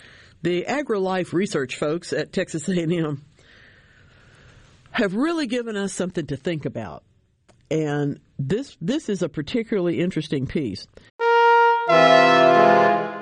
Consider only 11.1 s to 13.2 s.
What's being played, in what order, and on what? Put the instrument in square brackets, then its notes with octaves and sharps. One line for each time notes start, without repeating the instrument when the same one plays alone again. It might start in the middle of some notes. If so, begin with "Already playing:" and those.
[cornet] A#4
[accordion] C3 E3 F4 [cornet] E5
[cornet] G#3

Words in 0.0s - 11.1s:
the AgriLife research folks at Texas A&M have really given us something to think about. And this this is a particularly interesting piece.